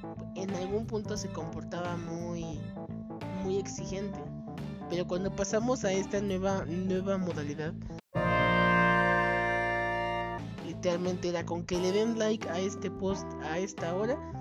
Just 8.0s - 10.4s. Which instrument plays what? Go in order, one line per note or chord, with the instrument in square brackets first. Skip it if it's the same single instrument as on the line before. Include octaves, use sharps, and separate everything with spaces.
[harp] A#1 A#4 D#5 [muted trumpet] C5 [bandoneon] D5 F5 A#5